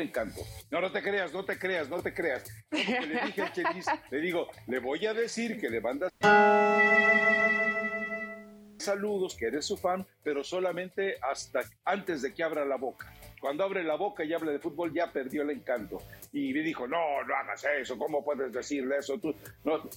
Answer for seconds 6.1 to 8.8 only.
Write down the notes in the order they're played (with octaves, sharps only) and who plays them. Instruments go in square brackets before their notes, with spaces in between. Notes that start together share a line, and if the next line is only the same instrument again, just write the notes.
[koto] G#3 [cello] A3 E5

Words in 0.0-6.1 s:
encanto. No, no te creas, no te creas, no te creas. le dije a Chelis, le digo, le voy a decir que le manda